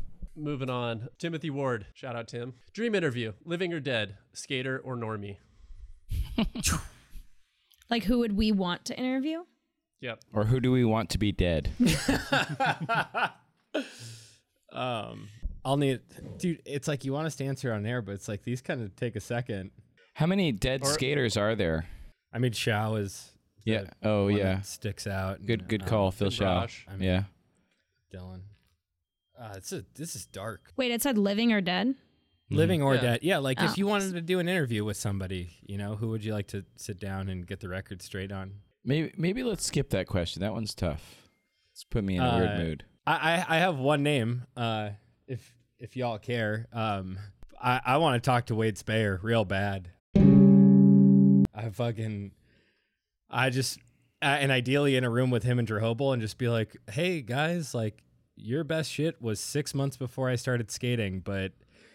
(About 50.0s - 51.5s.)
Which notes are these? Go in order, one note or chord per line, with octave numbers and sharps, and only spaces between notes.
C#3 G3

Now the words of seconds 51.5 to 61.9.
I fucking, I just, uh, and ideally in a room with him and Drehobl and just be like, hey guys, like your best shit was six months before I started skating, but